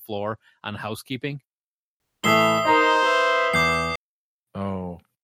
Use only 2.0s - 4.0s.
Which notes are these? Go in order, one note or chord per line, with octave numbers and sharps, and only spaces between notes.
A2 E3 A3 E5 D#6 C7 G7
D#4 A#4 C5 D#5 A#5
B4 E5
E2 D6 G6 C7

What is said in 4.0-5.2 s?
Oh,